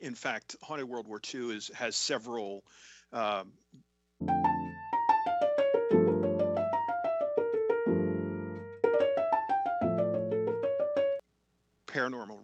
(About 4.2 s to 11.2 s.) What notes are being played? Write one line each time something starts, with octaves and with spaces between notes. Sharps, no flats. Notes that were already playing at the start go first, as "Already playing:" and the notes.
Already playing: F2 D3 A3
G5
A5
A#5
A5
F5
D5
C#5
A#4
G2 F3 A3 A4
A#4
C#5
D5
E5
A#5
F5
E5
D5
A#4
A4
A#4
G2 F3 A3
A#4
D5
C#5
E5
A5
G5
F5
A2 F3 A3 E5
D5
C#5
A4
A#4
C#5
D5
C#5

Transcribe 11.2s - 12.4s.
paranormal